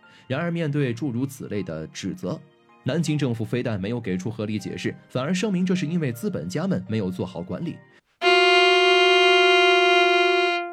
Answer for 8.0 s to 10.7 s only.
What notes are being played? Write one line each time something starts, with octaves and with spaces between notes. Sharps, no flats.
F4 F#4